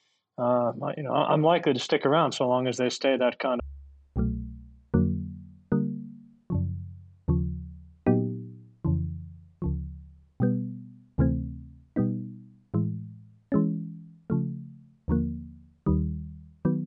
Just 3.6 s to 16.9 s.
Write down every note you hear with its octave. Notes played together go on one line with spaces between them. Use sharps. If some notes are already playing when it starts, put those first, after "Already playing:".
Already playing: C#2
C2 B2 F#3 A3
F2 D3 F#3 A#3
D3 G3 A#3
F#2 C#3 F3
D#2 C#3 F3
A#2 F#3 B3 D#4 G4
F2 C#3 E3
D2 C#3 F3
B2 G3 B3
D2 C3 E3 A3 C4
B2 G3 B3 D#4
A2 E3 G#3
E3 G#3 C#4
C#3 F3 A3
D#2 D3 F3 A#3
D#2 D#3 G3
D#3 F#3 B3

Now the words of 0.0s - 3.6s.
uh, you know, I'm likely to stick around so long as they stay that kind